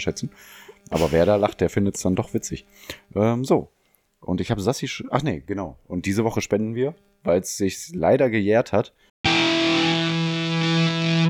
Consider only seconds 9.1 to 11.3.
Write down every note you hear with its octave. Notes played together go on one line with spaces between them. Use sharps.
E3 G5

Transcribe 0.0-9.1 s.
schätzen. Aber wer da lacht, der findet es dann doch witzig. Ähm, so. Und ich habe Sassi. Ach nee, genau. Und diese Woche spenden wir, weil es sich leider gejährt hat,